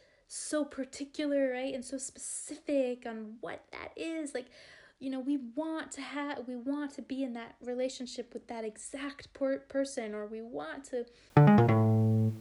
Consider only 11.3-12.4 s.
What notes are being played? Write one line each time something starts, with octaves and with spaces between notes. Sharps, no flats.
D3
G#3
A#2
A2